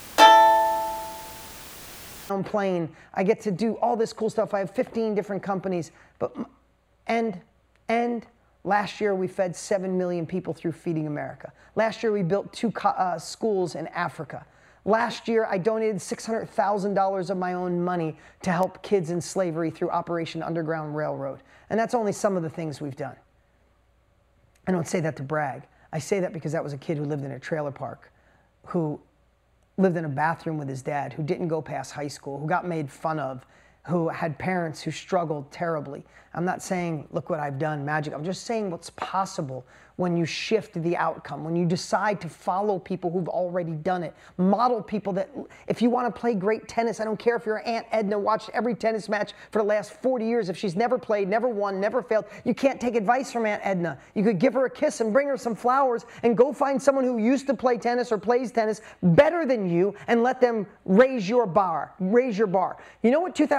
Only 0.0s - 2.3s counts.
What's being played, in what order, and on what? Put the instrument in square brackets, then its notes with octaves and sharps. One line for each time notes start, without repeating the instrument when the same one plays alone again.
[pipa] E4 A4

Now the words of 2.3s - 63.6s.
own plane. I get to do all this cool stuff. I have 15 different companies. But, and, and, Last year, we fed 7 million people through Feeding America. Last year, we built two uh, schools in Africa. Last year, I donated $600,000 of my own money to help kids in slavery through Operation Underground Railroad. And that's only some of the things we've done. I don't say that to brag. I say that because that was a kid who lived in a trailer park, who lived in a bathroom with his dad, who didn't go past high school, who got made fun of, who had parents who struggled terribly. I'm not saying, look what I've done, magic. I'm just saying what's possible when you shift the outcome, when you decide to follow people who've already done it. Model people that, if you want to play great tennis, I don't care if your Aunt Edna watched every tennis match for the last 40 years. If she's never played, never won, never failed, you can't take advice from Aunt Edna. You could give her a kiss and bring her some flowers and go find someone who used to play tennis or plays tennis better than you and let them raise your bar, raise your bar. You know what